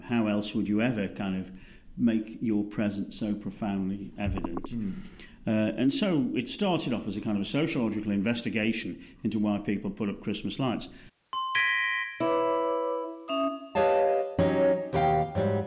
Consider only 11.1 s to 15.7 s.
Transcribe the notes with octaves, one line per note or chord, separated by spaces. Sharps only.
C6
G#6 A#6 B6 D7 D#7 G7
E4 B4 C#5 D6
C#4 E5 D#6
G4 B4 C#5 D#5 F5 A5
F#3 C#4 D#4 G4
D#2 B2 G4 A#4 F5 G5
G#2 F#3 G3